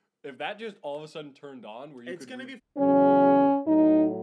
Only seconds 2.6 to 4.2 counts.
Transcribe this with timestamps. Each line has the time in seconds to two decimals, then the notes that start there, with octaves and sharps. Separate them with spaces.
2.77 E2 C#3 F#3 C#4
3.67 A2 F#3 D#4